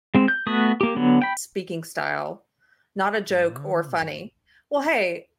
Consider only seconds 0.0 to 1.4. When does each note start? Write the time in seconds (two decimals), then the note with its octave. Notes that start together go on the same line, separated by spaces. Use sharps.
0.15 G#3 C4
0.28 G6
0.47 A3 B3 F#4 D#6
0.81 A#3 G4
0.96 D3 F#3 B3
1.22 G5 B5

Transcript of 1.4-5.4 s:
speaking style. Not a joke oh. or funny. Well, hey,